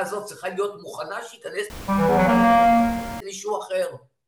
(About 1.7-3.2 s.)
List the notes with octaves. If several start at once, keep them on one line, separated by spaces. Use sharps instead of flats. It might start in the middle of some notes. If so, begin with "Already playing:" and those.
G3
E3
E2
F#3
A#3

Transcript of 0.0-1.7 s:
הזאת צריכה להיות מוכנה שייכנס